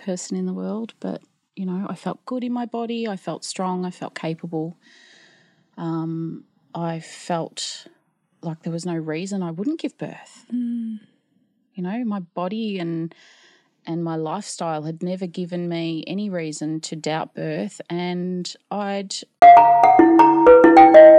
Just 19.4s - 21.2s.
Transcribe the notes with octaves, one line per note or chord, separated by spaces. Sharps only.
F5
A#5
F#5
E4
A#5
B4
E4
G5
D#5